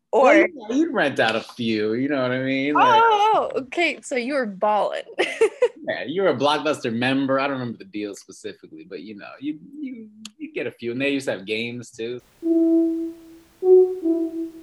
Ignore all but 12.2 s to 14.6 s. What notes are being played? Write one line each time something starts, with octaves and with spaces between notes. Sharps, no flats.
E4
F#4
E4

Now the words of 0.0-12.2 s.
Or well, you'd rent out a few, you know what I mean? Oh, like, oh, oh, okay. So you were balling. yeah, you were a blockbuster member. I don't remember the deal specifically, but you know, you you you get a few, and they used to have games too.